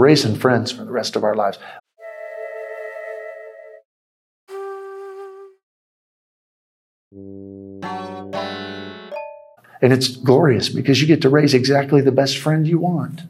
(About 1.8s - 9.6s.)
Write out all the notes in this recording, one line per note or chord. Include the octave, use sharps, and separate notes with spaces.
A4 C#5 D#5 E5
G4
G2
F#3 D4 D#4 F#5
F#3 G#3 A3 D5 G5 B5
D5 D#5 A5